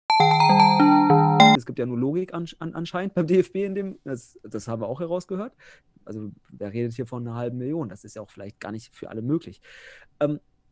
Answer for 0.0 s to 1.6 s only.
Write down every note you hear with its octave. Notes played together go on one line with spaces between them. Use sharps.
A5
D#3 G5
A5
A#5
G3
A5
D4
D#3
A3 G5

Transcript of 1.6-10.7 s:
Es gibt ja nur Logik an, an, anscheinend beim DFB in dem, das, das haben wir auch herausgehört. Also wer redet hier von einer halben Million? Das ist ja auch vielleicht gar nicht für alle möglich. Ähm,